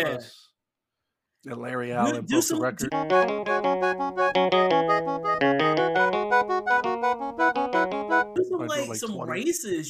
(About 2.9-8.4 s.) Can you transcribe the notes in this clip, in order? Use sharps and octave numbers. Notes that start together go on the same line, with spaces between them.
D#3 C#4
F#3 F#4 C#5 G#5
A#3
G#3 C#4
G#3 F#4 C#5 G#5
F#3 C#4
F#4 C#5 G#5
C#4
F#4 C#5 G#5
F#3 C#4
F#3 G#4 D#5
E3 C#4
G#4 D#5
C#4
G#4 D#5
C#3 C#4
D#3 G#4 D#5
E3 F#4
F#3 B4 F#5
G#3 F#4
B4 F#5
F#4
B3 B4 F#5
A#3 F#4
B4 F#5
C#4
E4 B4 F#5
B3 C#4
F#3 E4 B4 F#5
G#3 C#4
E4 B4 F#5